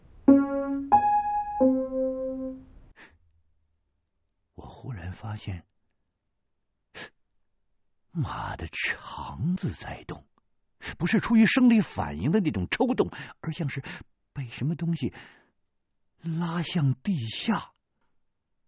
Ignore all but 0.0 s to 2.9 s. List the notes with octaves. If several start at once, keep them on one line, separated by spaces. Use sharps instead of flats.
C#4
G#5
C4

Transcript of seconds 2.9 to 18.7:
我忽然发现，马的肠子在动，不是出于生理反应的那种抽动，而像是被什么东西拉向地下。